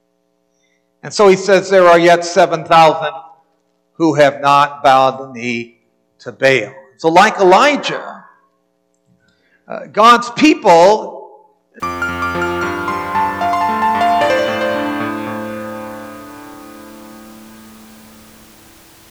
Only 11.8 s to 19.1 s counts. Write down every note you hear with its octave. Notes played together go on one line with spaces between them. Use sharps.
F2 D6
F6
F2
D6
F3
F6
G2 F6
G3 C6
G2 A5
G2 F5
C6
A5
A3
A5
G2
F5
A2 D5
C5
D5
A2
C5
D4
A2
A2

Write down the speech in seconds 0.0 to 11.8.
And so he says there are yet 7,000 who have not bowed the knee to Baal. So, like Elijah, uh, God's people